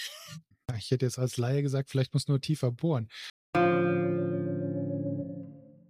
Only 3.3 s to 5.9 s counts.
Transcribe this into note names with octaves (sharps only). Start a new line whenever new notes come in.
A2 D3 F3 C#4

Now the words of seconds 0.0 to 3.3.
Ich hätte jetzt als Laie gesagt, vielleicht muss nur tiefer bohren.